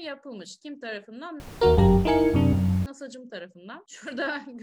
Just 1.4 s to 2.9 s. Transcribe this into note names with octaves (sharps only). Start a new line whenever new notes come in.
D#2 D#3 F#4 A#4
G1 F#2 G4 A#5
D#4 E4 A#4 G#5 C#7
F#2 C3 D4
F#2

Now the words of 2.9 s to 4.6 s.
NASA'cım tarafından. Şurada